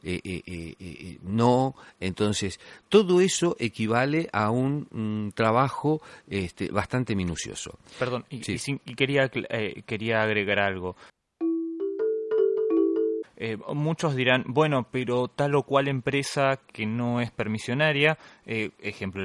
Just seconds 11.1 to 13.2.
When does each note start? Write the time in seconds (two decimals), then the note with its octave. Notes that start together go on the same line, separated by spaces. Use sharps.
11.41 E4
11.80 G4
11.99 A4
12.31 A4
12.38 G4
12.57 A4
12.70 E4
12.77 G4
12.96 A4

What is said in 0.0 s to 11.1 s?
eh, eh, eh, no. Entonces, todo eso equivale a un mm, trabajo este, bastante minucioso. Perdón, y, Sí. y sin- y quería, eh, quería agregar algo.